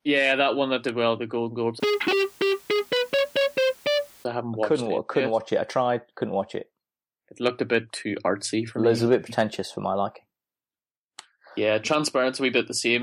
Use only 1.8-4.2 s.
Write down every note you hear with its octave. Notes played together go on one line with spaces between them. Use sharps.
G#4
F#4
G4
G4
G#4
B4
C#5
C#5
C5
D5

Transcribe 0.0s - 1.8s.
Yeah, that one that did well, the Golden Globes.